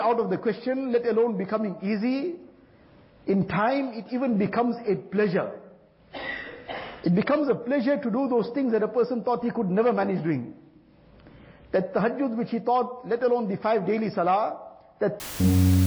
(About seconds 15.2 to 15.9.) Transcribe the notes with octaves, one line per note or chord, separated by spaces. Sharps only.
F#2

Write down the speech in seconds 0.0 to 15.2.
out of the question, let alone becoming easy, in time it even becomes a pleasure. It becomes a pleasure to do those things that a person thought he could never manage doing. That tahajjud which he thought, let alone the five daily salah, that